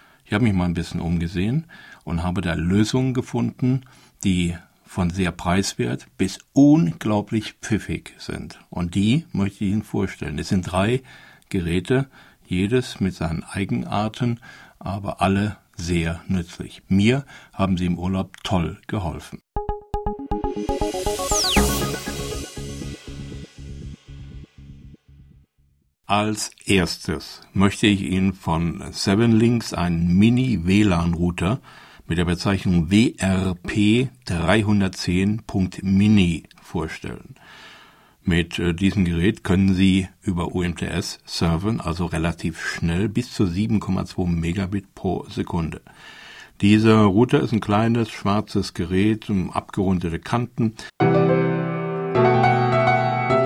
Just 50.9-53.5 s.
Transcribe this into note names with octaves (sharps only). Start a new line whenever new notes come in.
C3 E3 G3 F#5
D5
C5
B2 A3 E5
F#5
G5
F#5
E5
F#5
C3 E5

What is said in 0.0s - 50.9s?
ich habe mich mal ein bisschen umgesehen und habe da Lösungen gefunden, die von sehr preiswert bis unglaublich pfiffig sind. Und die möchte ich Ihnen vorstellen. Es sind drei Geräte, jedes mit seinen Eigenarten, aber alle sehr nützlich. Mir haben sie im Urlaub toll geholfen. Als erstes möchte ich Ihnen von Seven Links einen Mini-WLAN-Router mit der Bezeichnung WRP 310.mini vorstellen. Mit äh, diesem Gerät können Sie über UMTS surfen, also relativ schnell, bis zu 7,2 Megabit pro Sekunde. Dieser Router ist ein kleines schwarzes Gerät, abgerundete Kanten,